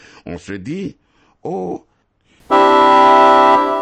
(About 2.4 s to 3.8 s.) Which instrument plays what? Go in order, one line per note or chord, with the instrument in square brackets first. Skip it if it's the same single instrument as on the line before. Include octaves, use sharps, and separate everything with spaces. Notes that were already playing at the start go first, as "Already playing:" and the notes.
[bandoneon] C4 D4 E4 G4 E5